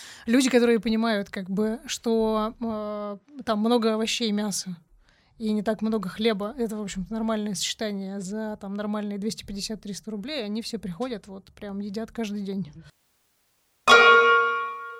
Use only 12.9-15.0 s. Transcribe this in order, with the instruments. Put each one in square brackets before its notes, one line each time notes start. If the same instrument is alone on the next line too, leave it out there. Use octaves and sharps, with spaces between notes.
[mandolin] A#4 C#6 D#6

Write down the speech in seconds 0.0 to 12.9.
люди, которые понимают, как бы, что э, там много овощей и мяса, и не так много хлеба, это, в общем-то, нормальное сочетание за там нормальные 250-300 рублей, они все приходят, вот прям едят каждый день.